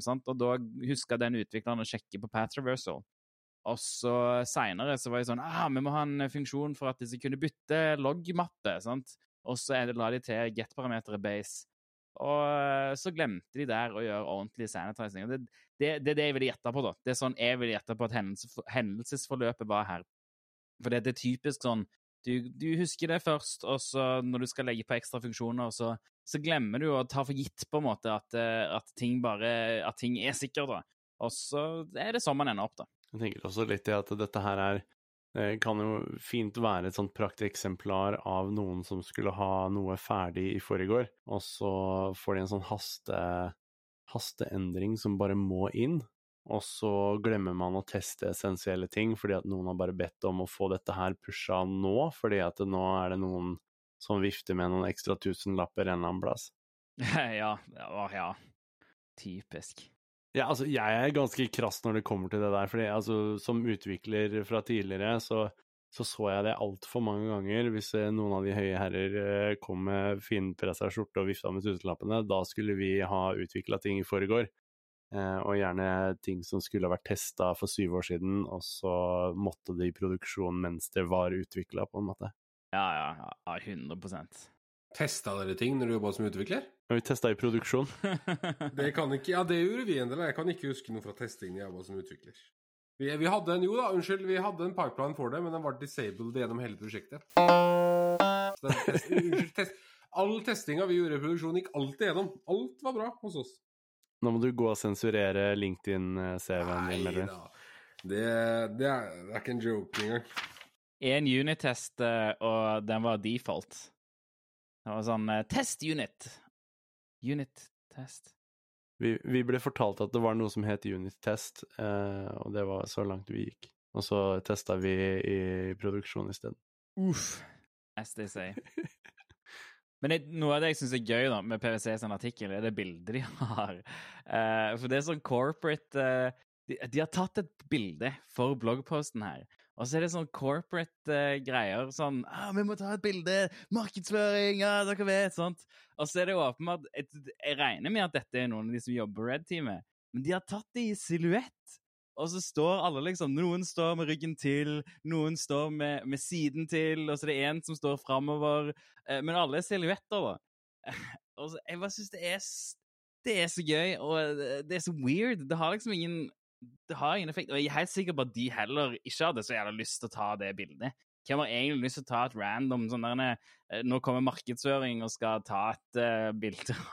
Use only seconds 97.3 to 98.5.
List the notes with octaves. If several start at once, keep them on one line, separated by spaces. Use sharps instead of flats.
F3
F3
G3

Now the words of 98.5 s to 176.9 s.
Så den test, unnskyld, test, all testinga vi gjorde i produksjon, gikk alltid gjennom. Alt var bra hos oss. Nå må du gå og sensurere LinkedIn-CV-en din, eller? da. Det, det, er, det er ikke en joke engang. En unit-test, eh, og den var default. Det var sånn eh, Test unit. Unit-test. Vi, vi ble fortalt at det var noe som het unit test, eh, og det var så langt vi gikk. Og så testa vi i produksjon isteden. Uff. As they say. Men det, noe av det jeg syns er gøy da, med PwC sin artikkel, er det bildet de har. Uh, for det er sånn corporate uh, de, de har tatt et bilde for bloggposten her, og så er det sånn corporate uh, greier. Sånn ah, 'Vi må ta et bilde! Markedsføring! Ja, dere vet!' sånt. Og så er det åpenbart Jeg regner med at dette er noen av de som jobber på Red-teamet, men de har tatt det i silhuett. Og så står alle liksom Noen står med ryggen til, noen står med, med siden til, og så er det én som står framover. Eh, men alle er silhuetter, da. Og så, jeg bare syns det er Det er så gøy, og det- det er så weird. Det har liksom ingen Det har ingen effekt. Og jeg er helt sikker på at de heller ikke hadde så jævla lyst til å ta det bildet. Hvem har egentlig lyst til å ta et random sånn der eh, Nå kommer markedsføring og skal ta et uh, bilde